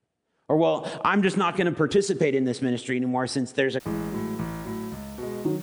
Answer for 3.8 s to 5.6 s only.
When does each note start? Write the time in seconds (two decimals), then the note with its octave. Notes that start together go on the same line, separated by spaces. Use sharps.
3.85 A1 E3 G#3
4.12 A2 F#3
4.39 A1
4.65 A2 F#3
4.92 C#2
5.18 B2 G#3
5.45 D#3 F#3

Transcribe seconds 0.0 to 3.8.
Or well i'm just not going to participate in this ministry anymore since there's a